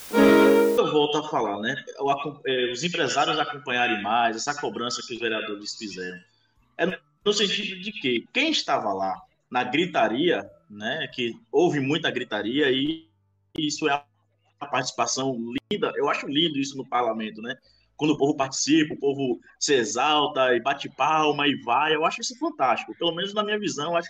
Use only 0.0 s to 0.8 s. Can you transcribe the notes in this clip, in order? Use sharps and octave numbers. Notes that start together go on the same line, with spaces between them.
G#3 C#4 E4 A#4